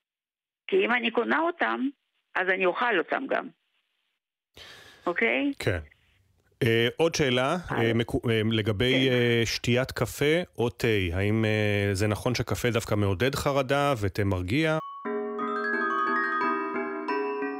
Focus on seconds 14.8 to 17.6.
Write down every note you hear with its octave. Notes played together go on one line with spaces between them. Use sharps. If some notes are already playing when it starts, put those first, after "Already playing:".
Already playing: C#6
A#3 C#4 G#4
A#3 C#4 G#4 D#6
E6
G6
G#6
B3 E4 G4 G6
D#6
C#6
D#6
B3 E4 G4 G#6
A#6
G6
D#6
B3 D#4 G4 B5
B3 D#4 G4
C#4 G#4 B5
C#4